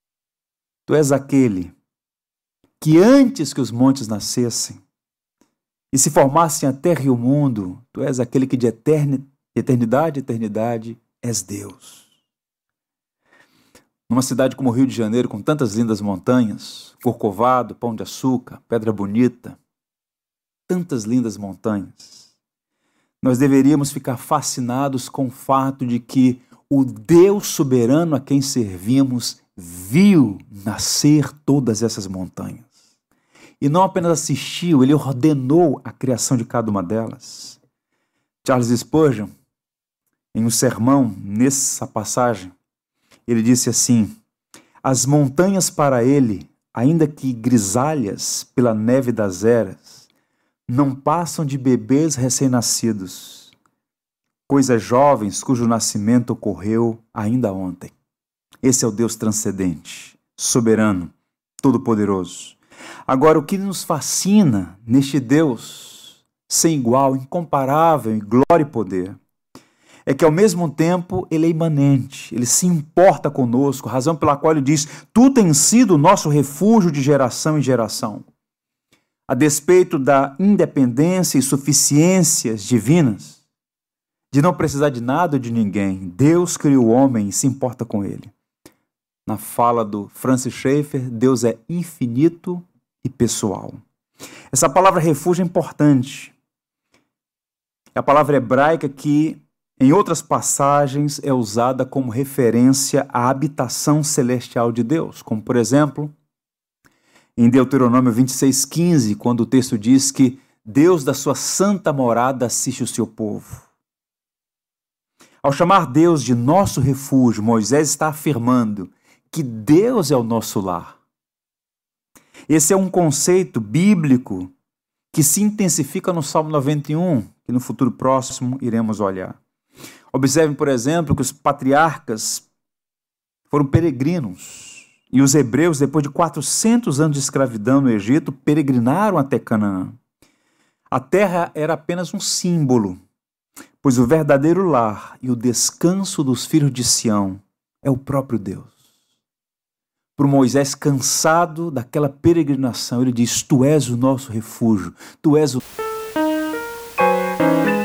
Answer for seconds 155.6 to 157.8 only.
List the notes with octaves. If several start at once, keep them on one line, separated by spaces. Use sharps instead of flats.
A4
D#4
A#4
F#3 B4 C5 G#5 C#6 D#7
E3 C#4 D#4 C5
G#3 B4 A6 E7